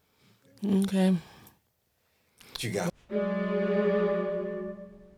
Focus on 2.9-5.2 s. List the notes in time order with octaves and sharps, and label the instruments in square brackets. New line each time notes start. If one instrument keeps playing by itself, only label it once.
[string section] F#3 G#3 [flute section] F#4 D5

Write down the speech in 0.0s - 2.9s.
Okay. What you got?